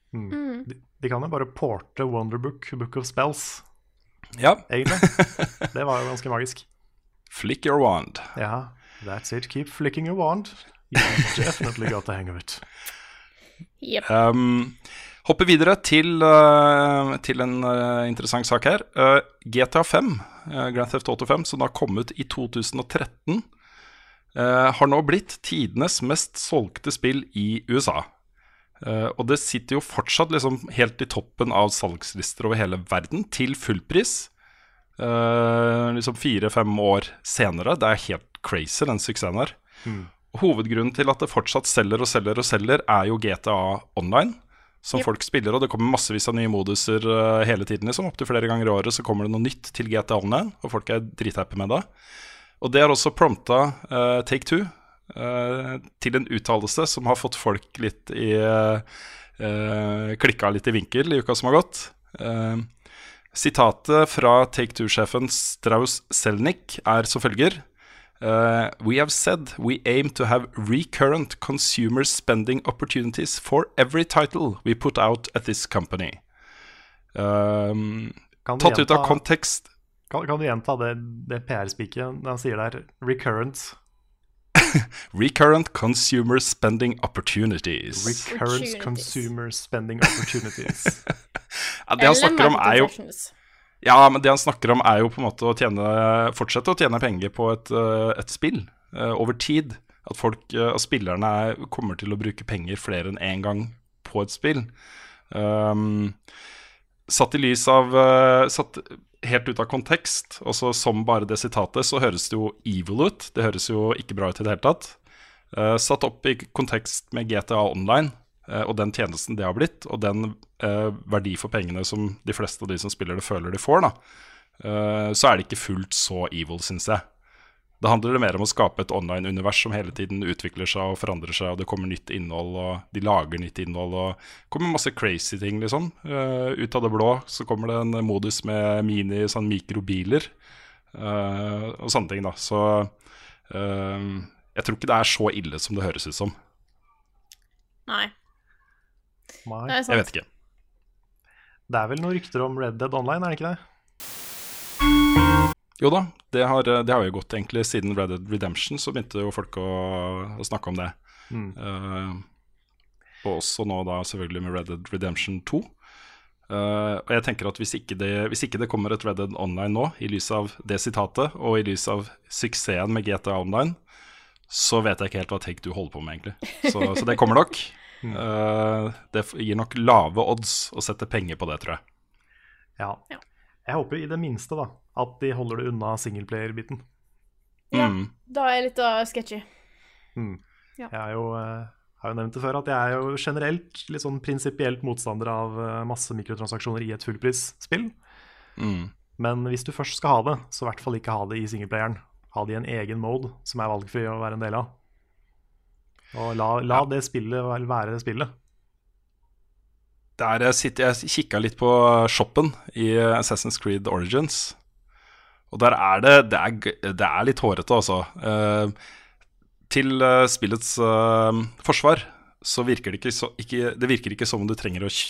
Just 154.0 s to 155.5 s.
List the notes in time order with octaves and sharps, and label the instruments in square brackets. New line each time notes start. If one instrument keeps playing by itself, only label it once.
[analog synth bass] E1 [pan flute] D4 [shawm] C#6
[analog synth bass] E2 [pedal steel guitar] D#3 A#4 C5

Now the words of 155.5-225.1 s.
Jo da, det har, det har jo gått egentlig siden Red Dead Redemption, så begynte jo folk å, å snakke om det. Mm. Uh, og også nå da selvfølgelig med Red Dead Redemption 2. Uh, og jeg tenker at hvis ikke, det, hvis ikke det kommer et Red Dead Online nå, i lys av det sitatet, og i lys av suksessen med GTA Online, så vet jeg ikke helt hva Take du holder på med, egentlig. Så, så det kommer nok. Eh, det gir nok lave odds å sette penger på det, tror jeg. Ja. Ja. Jeg håper i det minste da, at de holder det unna singleplayer-biten. Ja, Mm. da er jeg litt uh, sketchy. Mm. Ja. Jeg er jo, uh, har jo nevnt det før at jeg er jo generelt litt sånn prinsipielt motstander av uh, masse mikrotransaksjoner i et fullprisspill. Mm. Men hvis du først skal ha det, så i hvert fall ikke ha det i singleplayeren. Ha det i en egen mode som er valgfri å være en del av. Og la, la det spillet være spillet. Der jeg sitter jeg kikka litt på shoppen i Assassin's Creed Origins. Og der er det Det er, det er litt hårete, altså. Eh, til eh, spillets eh, forsvar så virker det ikke, så, ikke Det virker ikke som om du trenger å